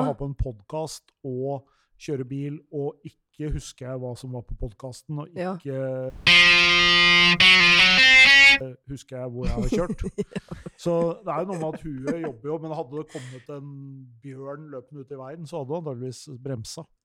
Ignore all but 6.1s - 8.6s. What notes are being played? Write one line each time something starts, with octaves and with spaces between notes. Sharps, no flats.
F3
F#3
F3
F#3
C4
C#4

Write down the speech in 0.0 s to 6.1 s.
jo ha på en podkast og kjøre bil, og ikke husker jeg hva som var på podkasten, og Ja. ikke